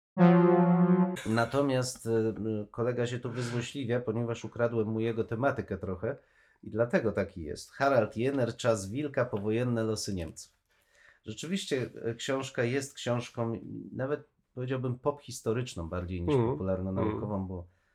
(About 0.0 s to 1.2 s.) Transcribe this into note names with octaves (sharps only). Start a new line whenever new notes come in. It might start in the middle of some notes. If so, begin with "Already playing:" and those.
F3 F#3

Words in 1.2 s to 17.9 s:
Natomiast y, kolega się tu wyzłośliwia, ponieważ ukradłem mu jego tematykę trochę i dlatego taki jest. Harald Jenner, Czas Wilka, powojenne losy Niemców. Rzeczywiście y, książka jest książką, nawet powiedziałbym pop-historyczną bardziej niż Mhm. popularno-naukową, bo